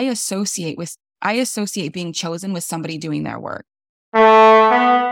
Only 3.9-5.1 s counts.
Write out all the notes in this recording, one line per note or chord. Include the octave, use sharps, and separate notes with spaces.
A3
B3